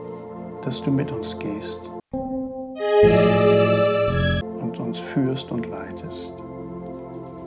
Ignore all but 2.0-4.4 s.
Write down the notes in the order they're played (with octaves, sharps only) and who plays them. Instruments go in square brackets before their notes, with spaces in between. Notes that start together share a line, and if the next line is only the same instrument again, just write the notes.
[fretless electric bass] C4
[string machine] G#4 D#5
[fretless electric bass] A2 F3 F#3 [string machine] D5 E6
[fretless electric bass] F1 [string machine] G#6